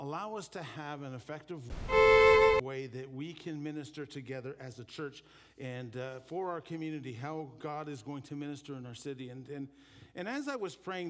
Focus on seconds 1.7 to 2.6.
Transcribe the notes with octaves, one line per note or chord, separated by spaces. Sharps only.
A4 C5